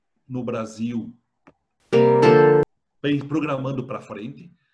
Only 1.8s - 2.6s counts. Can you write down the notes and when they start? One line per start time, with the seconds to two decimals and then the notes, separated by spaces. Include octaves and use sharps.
1.93 C3 G3 A#3
2.22 D3 F3 A#3 A4 C5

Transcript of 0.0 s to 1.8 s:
no Brasil